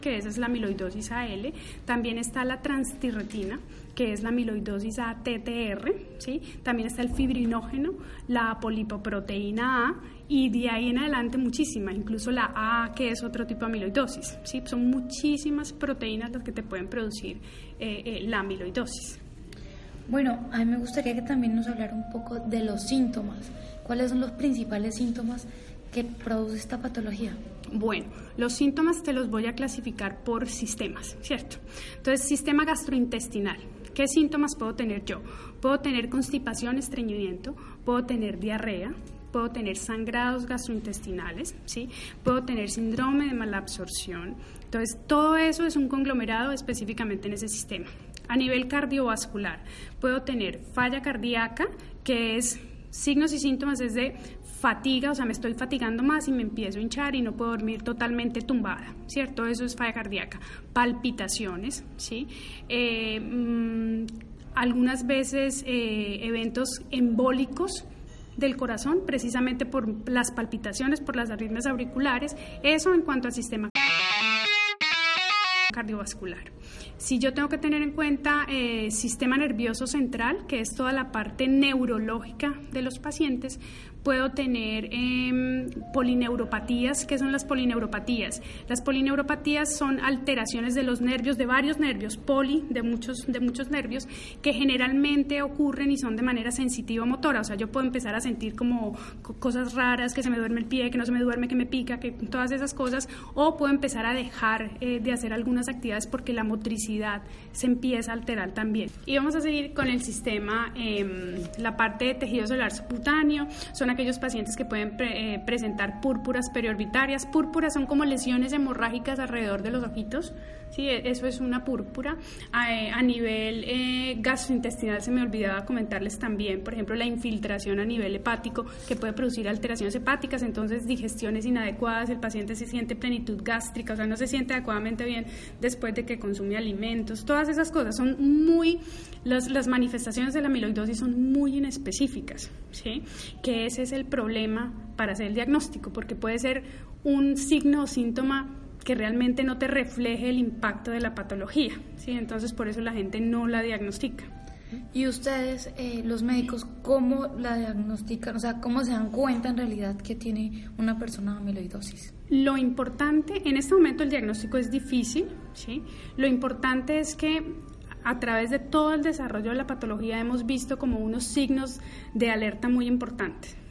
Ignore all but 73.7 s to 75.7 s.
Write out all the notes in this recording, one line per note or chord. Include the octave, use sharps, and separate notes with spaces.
C#3
E3
F#3
G#3
A3
G#4
D#4
E4
F#4
G#4
F#4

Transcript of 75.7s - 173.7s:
cardiovascular. Si yo tengo que tener en cuenta eh, sistema nervioso central, que es toda la parte neurológica de los pacientes, puedo tener em, polineuropatías. ¿Qué son las polineuropatías? Las polineuropatías son alteraciones de los nervios, de varios nervios, poli, de muchos, de muchos nervios, que generalmente ocurren y son de manera sensitiva motora. O sea, yo puedo empezar a sentir como cosas raras, que se me duerme el pie, que no se me duerme, que me pica, que todas esas cosas, o puedo empezar a dejar eh, de hacer algunas actividades porque la motricidad se empieza a alterar también. Y vamos a seguir con el sistema, em, la parte de tejido celular subcutáneo, son aquellos pacientes que pueden eh, presentar púrpuras periorbitarias. Púrpuras son como lesiones hemorrágicas alrededor de los ojitos, ¿sí? E, eso es una púrpura. A, eh, nivel eh, gastrointestinal se me olvidaba comentarles también, por ejemplo, la infiltración a nivel hepático que puede producir alteraciones hepáticas, entonces digestiones inadecuadas, el paciente se siente plenitud gástrica, o sea, no se siente adecuadamente bien después de que consume alimentos. Todas esas cosas son muy, las, las manifestaciones de la amiloidosis son muy inespecíficas, ¿sí? Que ese es el problema para hacer el diagnóstico, porque puede ser un signo o síntoma que realmente no te refleje el impacto de la patología, ¿sí? Entonces por eso la gente no la diagnostica. ¿Y ustedes, eh, los médicos, cómo la diagnostican? O sea, ¿cómo se dan cuenta en realidad que tiene una persona amiloidosis? Lo importante, en este momento el diagnóstico es difícil, ¿sí? Lo importante es que a través de todo el desarrollo de la patología hemos visto como unos signos de alerta muy importantes.